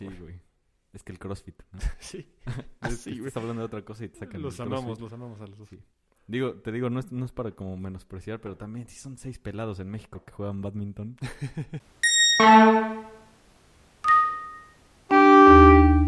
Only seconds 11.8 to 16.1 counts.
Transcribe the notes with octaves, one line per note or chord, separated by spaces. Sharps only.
A#6
A3
D#6 A#6
D4 G4
D#2 D4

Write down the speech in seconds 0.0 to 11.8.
Sí, güey. Es que el crossfit. Sí. Así, güey. Estás hablando de otra cosa y te sacan Los el amamos, los amamos a los dos. Sí. Digo, te digo, no es, no es para como menospreciar, pero también si son seis pelados en México que juegan badminton.